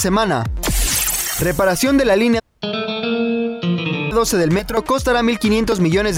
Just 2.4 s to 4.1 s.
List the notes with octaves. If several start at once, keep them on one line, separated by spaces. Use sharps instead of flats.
G#3
A3
A3
A#3
F3
E3
D#3
D3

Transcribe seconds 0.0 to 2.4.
semana. Reparación de la línea